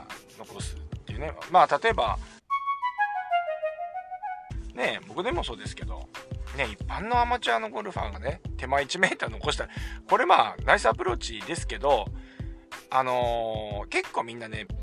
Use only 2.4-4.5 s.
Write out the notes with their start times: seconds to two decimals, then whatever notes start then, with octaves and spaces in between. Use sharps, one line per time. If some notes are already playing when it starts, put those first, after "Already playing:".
2.50 C#6
2.66 C#6
2.82 B5
2.98 G#5
3.15 F#5
3.30 F5
3.47 D#5
3.62 D#5
3.78 F5
3.94 F#5
4.10 F#5
4.22 G#5
4.27 F#5